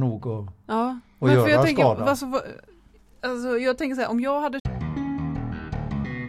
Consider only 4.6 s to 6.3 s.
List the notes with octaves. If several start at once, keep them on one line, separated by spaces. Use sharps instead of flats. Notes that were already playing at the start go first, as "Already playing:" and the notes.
B1
D#2
C#4
D#2
D#1
D#2
D1
C#2
B2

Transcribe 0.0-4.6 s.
nog och, Ja. för göra jag tänker, skada. alltså, alltså, jag tänker så här, om jag hade